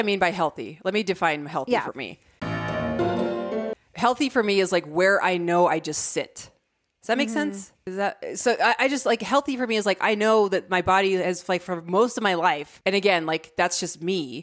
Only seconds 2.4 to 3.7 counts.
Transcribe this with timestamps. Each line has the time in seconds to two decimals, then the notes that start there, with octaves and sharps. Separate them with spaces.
2.42 A1
2.68 D#2
2.99 B2 F#3 A#3 F4
3.17 G3 C4
3.52 A3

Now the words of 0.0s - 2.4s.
mean by healthy. Let me define healthy Yeah. for me.